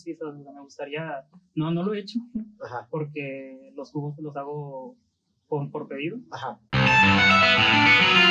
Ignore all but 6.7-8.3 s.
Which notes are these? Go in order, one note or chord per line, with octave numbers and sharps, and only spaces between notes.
C2
A5
G2
F#5
E5
B3
A2
D4
B3
F#3
F4